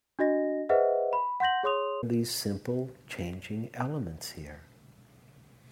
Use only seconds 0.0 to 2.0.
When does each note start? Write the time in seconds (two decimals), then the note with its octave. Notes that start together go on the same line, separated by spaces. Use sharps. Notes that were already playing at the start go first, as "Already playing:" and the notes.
0.19 D4 F#4 D#5 A#6
0.69 G#4 B4 C5 D#5 E5 F#5
1.13 B5
1.40 F#5 C6 G6 A#6 F#7
1.63 G#4 C#5 C6 D#6 F7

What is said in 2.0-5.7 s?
these simple changing elements here.